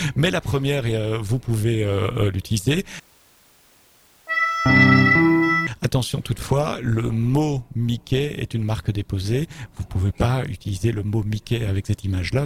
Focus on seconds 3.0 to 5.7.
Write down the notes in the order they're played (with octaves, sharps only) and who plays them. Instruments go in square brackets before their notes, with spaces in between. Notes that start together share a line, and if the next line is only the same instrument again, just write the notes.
[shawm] E5
[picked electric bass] G2 C3
E3
[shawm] E5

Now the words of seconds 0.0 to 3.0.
Mais la première, euh, vous pouvez euh, euh, l'utiliser.